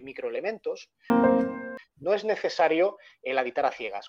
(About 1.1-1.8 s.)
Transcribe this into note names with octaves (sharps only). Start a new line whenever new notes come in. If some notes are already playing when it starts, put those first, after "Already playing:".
Already playing: A#3 C4
C5